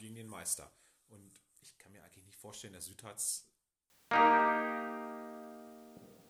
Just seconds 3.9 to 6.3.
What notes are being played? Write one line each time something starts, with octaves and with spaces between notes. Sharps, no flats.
A#3 D#4 G4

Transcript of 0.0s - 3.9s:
Gegen den Meister. Und ich kann mir eigentlich nicht vorstellen, dass Südharz